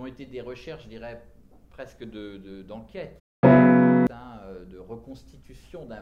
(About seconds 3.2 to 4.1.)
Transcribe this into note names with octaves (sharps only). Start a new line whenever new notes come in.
C#3 F#3 B3 E4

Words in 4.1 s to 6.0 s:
de, hein, de reconstitution d'un